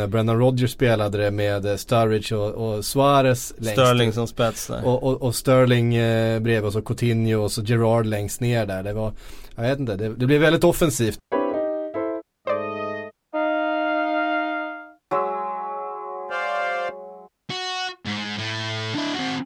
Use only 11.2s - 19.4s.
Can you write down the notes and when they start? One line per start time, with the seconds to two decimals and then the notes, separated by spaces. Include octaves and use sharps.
11.32 C4 D4 E4 G4 B4 C#5
11.51 D#4 G4
11.94 E4 A4 C5
12.47 G#2 A3 C5 D5 D#5
13.34 D#4 F5
15.11 F#3 G#3 E5
16.30 C5 D5 F5
17.50 F#4
18.05 G#2
18.38 A2 A3
18.95 D4 E4
19.15 C4 F#4